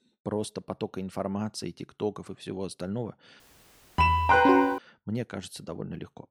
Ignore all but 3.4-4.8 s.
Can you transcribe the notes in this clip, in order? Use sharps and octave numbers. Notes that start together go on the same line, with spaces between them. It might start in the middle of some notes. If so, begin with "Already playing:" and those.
E2 B5 E7
B4 G5 A#5 C6 F#6
C#4 F#4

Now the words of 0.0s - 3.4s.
просто потока информации, тиктоков и всего остального,